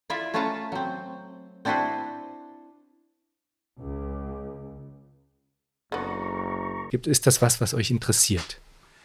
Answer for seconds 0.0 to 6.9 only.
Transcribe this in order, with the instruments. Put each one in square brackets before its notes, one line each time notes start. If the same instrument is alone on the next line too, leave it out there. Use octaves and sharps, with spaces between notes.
[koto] E4 F4 D5 E5
A3 C#4 F4 B4 A5 A#5
F#3 C4
C4 D4 E4 F#4 B4 C5
[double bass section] C#2
[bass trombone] F#1 [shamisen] D3 B3 [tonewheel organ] A#5 C#6